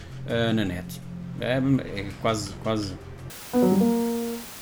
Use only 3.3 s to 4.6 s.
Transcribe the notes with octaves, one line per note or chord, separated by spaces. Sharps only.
B3
F#3
G3
A#3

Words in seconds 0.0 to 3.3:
uh, na net. É, é, quase, quase